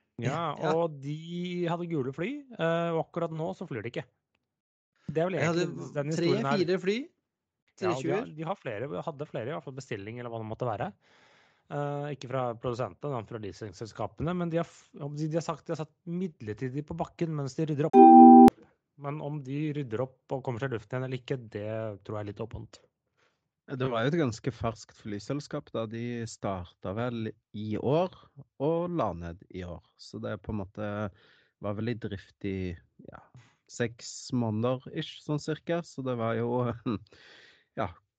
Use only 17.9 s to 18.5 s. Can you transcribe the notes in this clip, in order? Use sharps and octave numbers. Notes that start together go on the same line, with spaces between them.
B3 E4 G4 G5